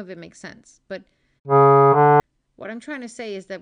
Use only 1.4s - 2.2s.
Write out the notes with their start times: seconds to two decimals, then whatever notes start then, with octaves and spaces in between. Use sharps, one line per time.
1.48 C#3
1.93 D3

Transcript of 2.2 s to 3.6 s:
what I'm trying to say is that